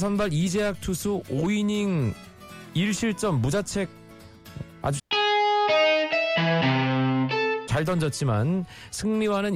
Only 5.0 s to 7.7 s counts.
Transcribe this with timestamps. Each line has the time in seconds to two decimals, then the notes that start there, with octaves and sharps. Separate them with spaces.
5.13 G#4
5.70 D#4
6.13 E5
6.38 E3
6.63 C3
7.31 A4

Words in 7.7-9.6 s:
잘 던졌지만 승리와는